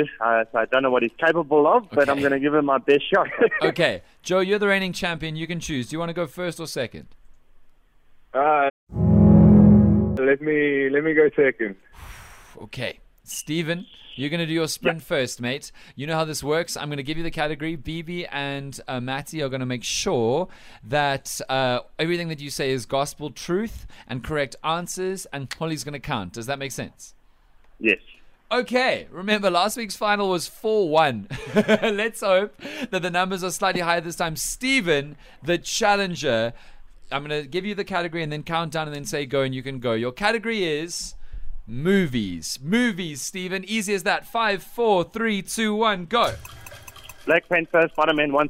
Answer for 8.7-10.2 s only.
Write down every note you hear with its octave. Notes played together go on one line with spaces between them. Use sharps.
D#2 G#2 B2 E3 F#3 G#3